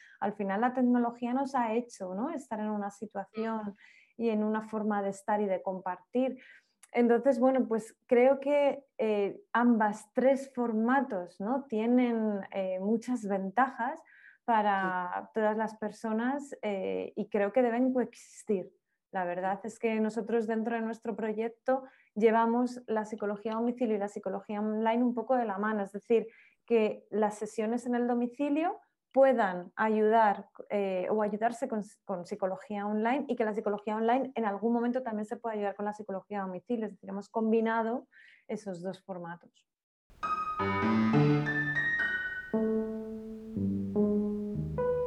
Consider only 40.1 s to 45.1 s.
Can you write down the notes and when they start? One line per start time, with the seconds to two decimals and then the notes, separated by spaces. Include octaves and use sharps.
40.23 D#6
40.59 G2
40.82 A2
41.13 D3
41.46 A6
41.75 A#6
41.99 F#6
42.54 A3
43.56 G2
43.96 G#3
44.55 D#2
44.78 B4